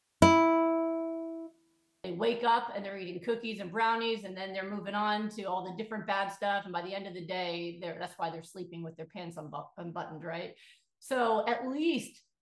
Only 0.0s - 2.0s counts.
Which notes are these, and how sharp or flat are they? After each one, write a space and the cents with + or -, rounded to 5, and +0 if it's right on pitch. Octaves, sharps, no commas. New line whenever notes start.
E4 -5